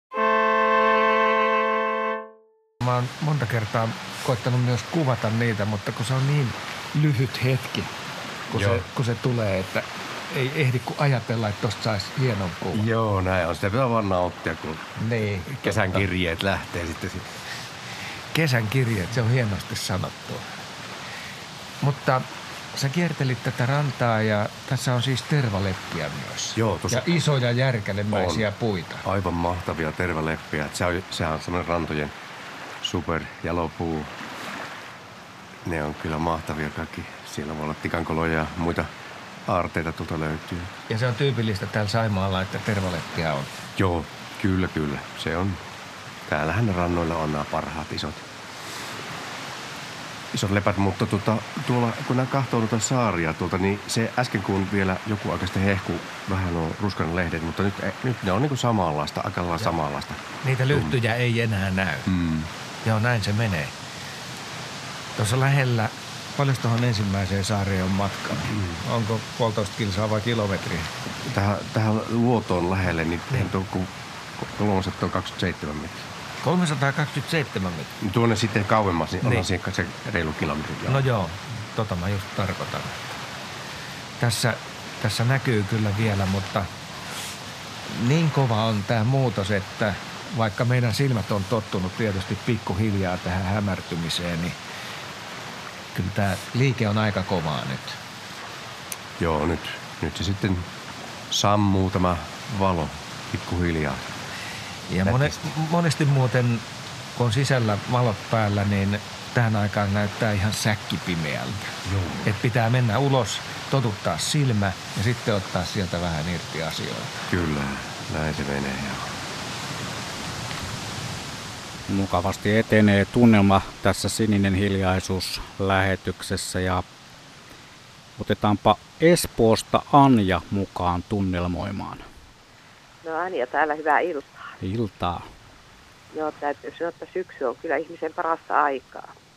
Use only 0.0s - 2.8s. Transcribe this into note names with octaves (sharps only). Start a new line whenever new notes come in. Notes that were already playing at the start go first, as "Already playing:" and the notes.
A3 C5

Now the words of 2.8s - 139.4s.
Mä oon monta kertaa koittanut myös kuvata niitä, mutta kun se on niin lyhyt hetki, kun, se, kun se tulee, että ei ehdi kuin ajatella, että tosta saisi hienon kuvan. Joo, näin on. Sitä pitää vaan nauttia, kun niin, kesän totta. kirjeet lähtee sitten. Kesän kirjeet, se on hienosti sanottu. Mutta sä kiertelit tätä rantaa ja tässä on siis tervaleppiä myös. Joo, tossa Ja isoja järkälemäisiä on. puita. Aivan mahtavia tervaleppiä. Se on, sehän on semmoinen rantojen superjalopuu. Ne on kyllä mahtavia kaikki. Siellä voi olla tikankoloja ja muita aarteita tuolta löytyy. Ja se on tyypillistä täällä Saimaalla, että tervaleppiä on. Joo, kyllä, kyllä. Se on. Täällähän rannoilla on nämä parhaat isot isot lepät, mutta tuota, tuolla, kun nämä kahtoo tuota saaria tuolta, niin se äsken kun vielä joku aika sitten hehku vähän on ruskan lehdet, mutta nyt, nyt ne on niin samanlaista, aika lailla samanlaista. Niitä lyhtyjä mm. ei enää näy. Mm. Joo, näin se menee. Tuossa lähellä, paljon tuohon ensimmäiseen saareen on matka? Mm. Onko puolitoista kilsaa vai kilometriä? Tähän, tähän luotoon lähelle, niin, niin. tuo, kolmoset on 27 metriä. 327 metriä. Tuonne sitten kauemmas, niin, niin. on se reilu kilometri. No joo, tota mä just tarkoitan. Tässä, tässä näkyy kyllä vielä, mutta niin kova on tämä muutos, että vaikka meidän silmät on tottunut tietysti pikkuhiljaa tähän hämärtymiseen, niin kyllä tämä liike on aika kovaa nyt. Joo, nyt, nyt se sitten sammuu tämä valo pikkuhiljaa. Ja monesti, monesti muuten, kun on sisällä valot päällä, niin tähän aikaan näyttää ihan säkkipimeältä. Joo. Et pitää mennä ulos, totuttaa silmä ja sitten ottaa sieltä vähän irti asioita. Kyllä, näin se menee. Mukavasti etenee tunnelma tässä Sininen hiljaisuus lähetyksessä ja otetaanpa Espoosta Anja mukaan tunnelmoimaan. No Anja täällä, hyvää iltaa. Iltaa. Joo, täytyy sanoa, että syksy on kyllä ihmisen parasta aikaa.